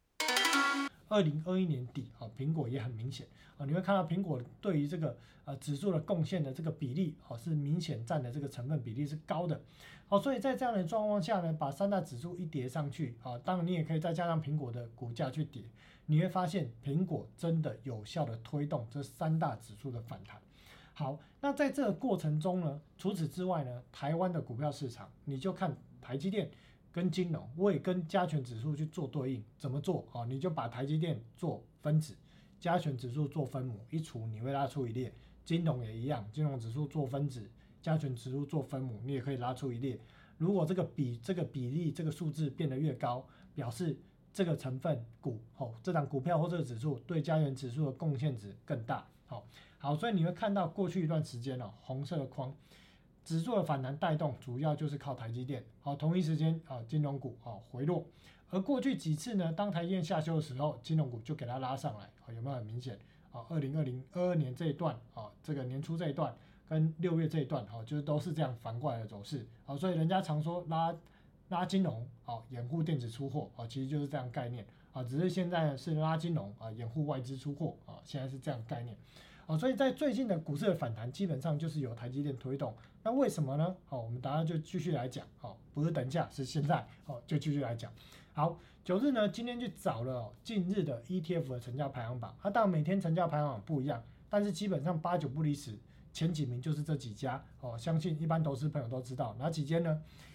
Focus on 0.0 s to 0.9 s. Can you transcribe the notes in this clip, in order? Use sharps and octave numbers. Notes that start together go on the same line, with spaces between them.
D#4
B3
G4
E4
C#4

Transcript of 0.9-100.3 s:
二零二一年底啊，苹果也很明显啊，你会看到苹果对于这个呃指数的贡献的这个比例啊，是明显占的这个成分比例是高的。好，所以在这样的状况下呢，把三大指数一叠上去啊，当然你也可以再加上苹果的股价去叠，你会发现苹果真的有效的推动这三大指数的反弹。好，那在这个过程中呢，除此之外呢，台湾的股票市场你就看台积电。跟金融，我也跟加权指数去做对应，怎么做啊？你就把台积电做分子，加权指数做分母，一除你会拉出一列。金融也一样，金融指数做分子，加权指数做分母，你也可以拉出一列。如果这个比这个比例这个数字变得越高，表示这个成分股哦，这档股票或这个指数对加权指数的贡献值更大。好，好，所以你会看到过去一段时间哦，红色的框。指数的反弹带动，主要就是靠台积电。好，同一时间啊，金融股啊回落。而过去几次呢，当台积电下修的时候，金融股就给它拉上来。啊，有没有很明显？啊，二零二零二二年这一段啊，这个年初这一段跟六月这一段，哈，就是都是这样反过来的走势。好，所以人家常说拉拉金融，啊，掩护电子出货，啊，其实就是这样概念。啊，只是现在是拉金融，啊，掩护外资出货，啊，现在是这样概念。啊，所以在最近的股市的反弹，基本上就是由台积电推动。那为什么呢？好，我们大家就继续来讲。好，不是等一下，是现在。好，就继续来讲。好，九日呢，今天去找了近日的 ETF 的成交排行榜。它当然每天成交排行榜不一样，但是基本上八九不离十，前几名就是这几家。哦，相信一般投资朋友都知道哪几间呢？